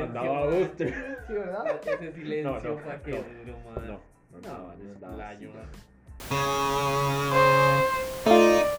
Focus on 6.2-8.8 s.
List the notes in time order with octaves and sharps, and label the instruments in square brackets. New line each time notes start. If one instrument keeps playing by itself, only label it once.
[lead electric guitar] C#3
[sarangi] C5
[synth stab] A3 F4 [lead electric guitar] D#4 [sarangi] D5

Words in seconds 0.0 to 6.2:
Andaba. Buster. Sí, ¿verdad? Ese silencio, No, no, pa, que no, duro, ma. No, no, No, no.